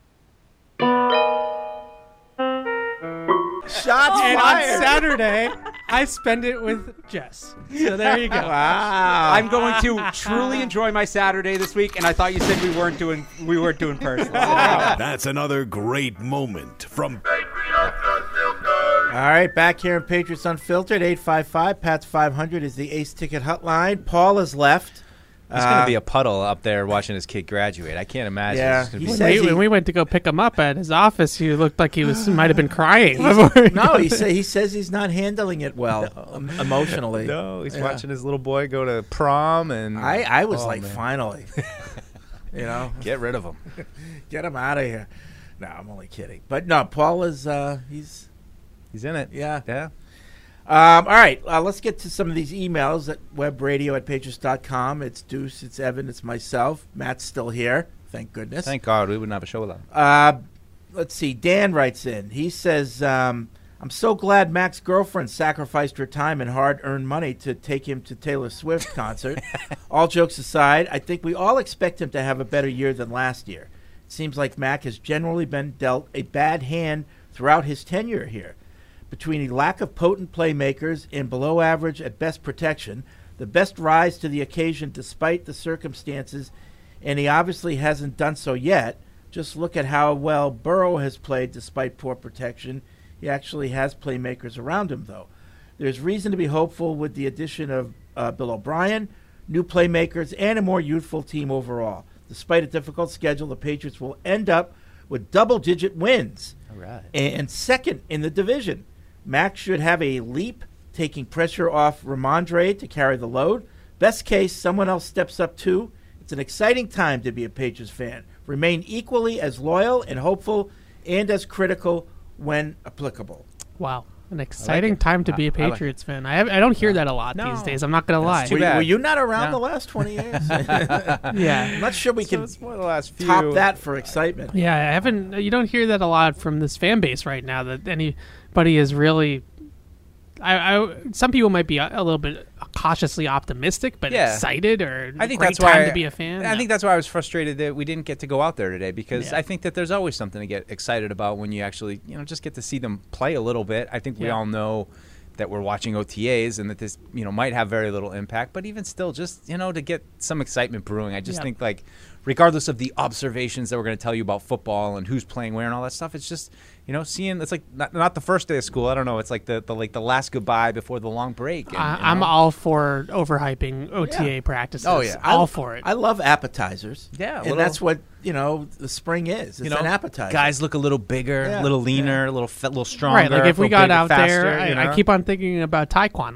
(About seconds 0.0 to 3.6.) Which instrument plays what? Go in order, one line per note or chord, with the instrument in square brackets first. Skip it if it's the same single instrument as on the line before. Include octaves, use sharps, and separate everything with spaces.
[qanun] B3 D5
[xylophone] A#4 D#5 G#5
[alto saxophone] C4
A#4
E3
[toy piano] F4 F#4 C#6